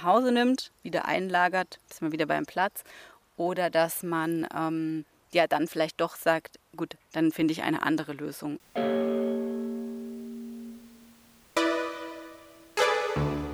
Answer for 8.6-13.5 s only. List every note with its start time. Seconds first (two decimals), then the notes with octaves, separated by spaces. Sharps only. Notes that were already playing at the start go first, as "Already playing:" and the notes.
8.76 A#3 G4 A4 C#5 D#5 F5
11.57 E4 B4 D5 D#5
12.77 G#4 A4 B4 D5
13.16 D2